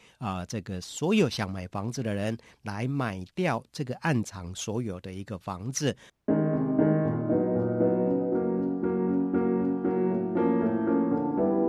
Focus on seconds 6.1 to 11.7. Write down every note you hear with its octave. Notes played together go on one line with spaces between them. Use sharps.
D#3 G#3
C3
D#3 G#3
A#2
F#3 B3 D#4
A#2
F#3 B3 D#4
C#3
F#3 A#3
C#3
F#3 A#3
C#3
F#3 A#3
C#3
F#3 A#3
A2
F3 A#3 C#4
A2
F3 A#3 C#4
D3
G3 B3 E4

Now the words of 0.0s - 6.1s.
啊、这个所有想买房子的人来买掉这个暗场所有的一个房子，